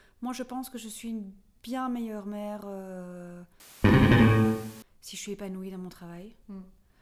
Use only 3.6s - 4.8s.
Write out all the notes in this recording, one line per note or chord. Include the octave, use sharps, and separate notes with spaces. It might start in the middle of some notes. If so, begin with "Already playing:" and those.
G2
C3
G#2
A#2
A2